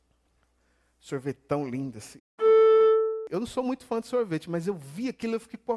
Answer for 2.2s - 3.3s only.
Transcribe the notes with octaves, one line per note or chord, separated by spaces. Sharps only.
A4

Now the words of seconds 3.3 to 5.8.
Eu não sou muito fã de sorvete, mas eu vi aquilo, eu fiquei com a